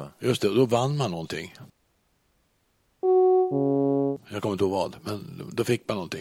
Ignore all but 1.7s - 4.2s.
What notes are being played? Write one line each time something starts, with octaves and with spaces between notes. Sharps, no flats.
F#4
C#3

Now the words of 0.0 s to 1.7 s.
Va? Just det, och då vann man någonting.